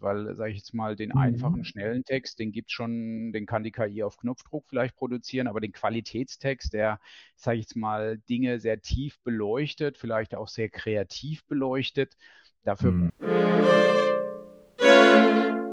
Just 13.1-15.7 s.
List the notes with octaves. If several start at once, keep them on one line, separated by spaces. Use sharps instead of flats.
D3 F3 G#3
C5 D5
A3 C#4 F4 B4 C#5